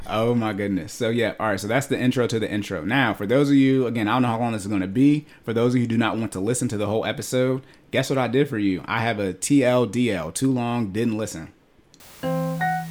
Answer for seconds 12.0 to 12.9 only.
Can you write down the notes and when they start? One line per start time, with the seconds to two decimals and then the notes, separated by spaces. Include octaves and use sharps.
12.23 E3 C4
12.61 F#5 A#6